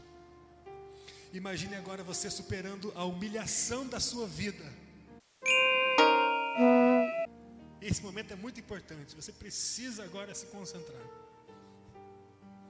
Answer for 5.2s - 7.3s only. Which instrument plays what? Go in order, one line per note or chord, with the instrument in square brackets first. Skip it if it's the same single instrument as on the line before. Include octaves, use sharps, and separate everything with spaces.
[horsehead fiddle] C5 [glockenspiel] D7 D#7 F7
[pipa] C#4 D#4 A#4
[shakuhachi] B3 [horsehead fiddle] E5